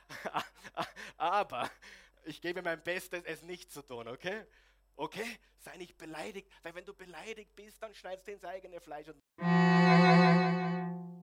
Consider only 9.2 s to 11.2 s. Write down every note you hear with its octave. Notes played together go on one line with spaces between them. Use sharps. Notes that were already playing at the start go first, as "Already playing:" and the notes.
F3 F#4